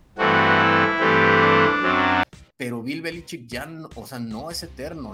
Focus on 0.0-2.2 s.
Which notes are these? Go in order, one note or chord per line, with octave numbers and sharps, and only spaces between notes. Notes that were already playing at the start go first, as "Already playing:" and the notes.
G2 E3 A3 C4 F#4
E4
G2 E3 A3 C4 G4
D4
F#2 F#3 C4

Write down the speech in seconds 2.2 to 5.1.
Pero Bill Belichick ya, no, o sea, no es eterno.